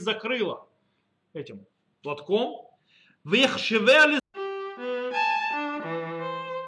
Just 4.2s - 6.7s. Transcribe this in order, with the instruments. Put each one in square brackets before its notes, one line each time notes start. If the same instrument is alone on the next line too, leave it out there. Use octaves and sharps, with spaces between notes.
[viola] G4
B3
G#5 A5
D4
E3
C5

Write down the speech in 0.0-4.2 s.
закрыла этим платком. Вехшеве